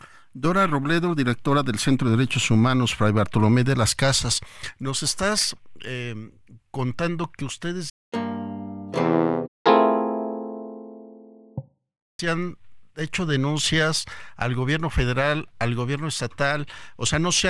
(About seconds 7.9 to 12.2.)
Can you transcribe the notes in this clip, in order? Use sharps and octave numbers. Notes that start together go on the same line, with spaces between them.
G2 A#3
E2 C3 E3 C4
A3 C4 E4 F4 G#4 A#4